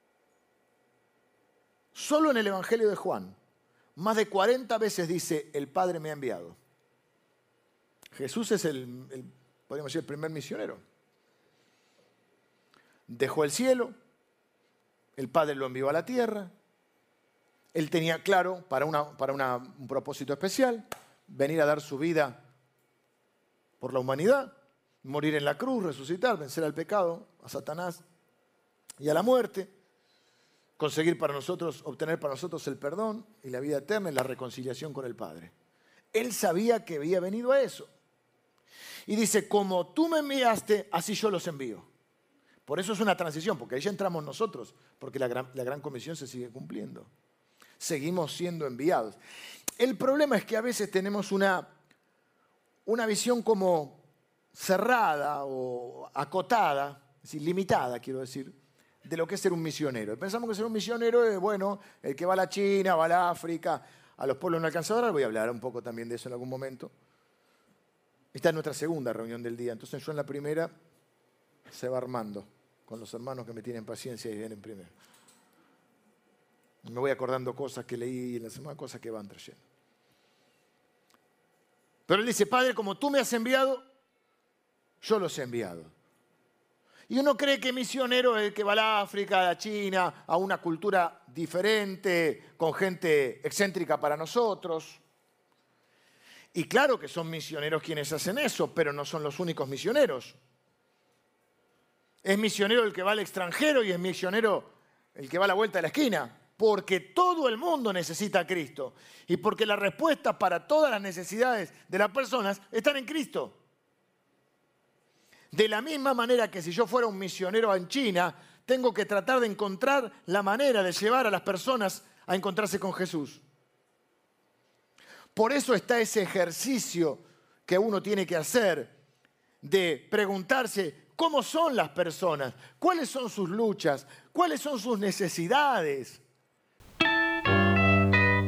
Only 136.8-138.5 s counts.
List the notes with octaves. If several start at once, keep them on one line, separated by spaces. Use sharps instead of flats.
E4 A5
G2 F4 C#5
E5
B4 D#5